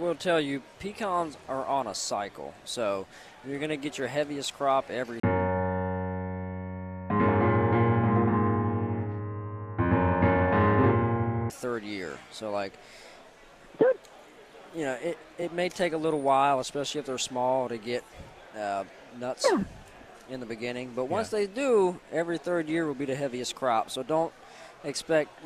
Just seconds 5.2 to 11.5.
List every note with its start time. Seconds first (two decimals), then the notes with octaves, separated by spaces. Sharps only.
5.23 F#2
7.10 G#2
7.20 F#2
7.28 G#2
7.41 A#2
7.73 A#2
8.04 G#2
8.16 A#2
8.27 G#2
9.78 F2
9.91 F#2
10.22 F#2
10.53 G#2
10.78 C3
10.84 A#2